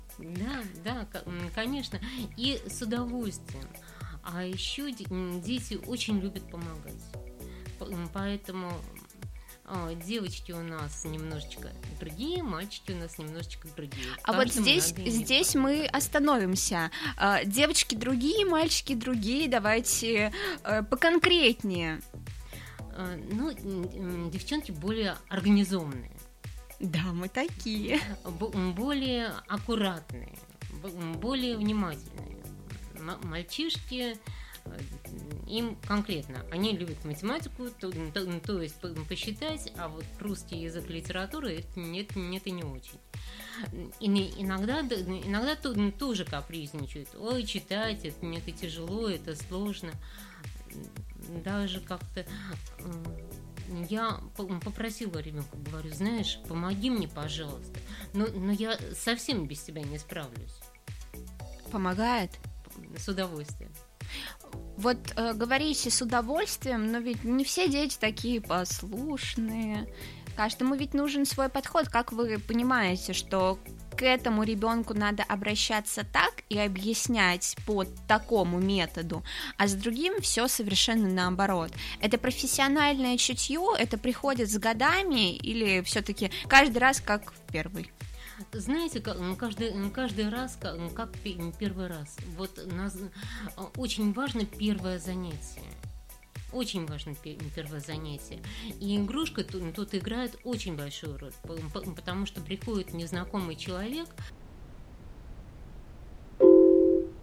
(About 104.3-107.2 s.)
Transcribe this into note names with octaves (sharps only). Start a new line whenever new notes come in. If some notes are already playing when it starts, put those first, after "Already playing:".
E4 F#4 G#4 C5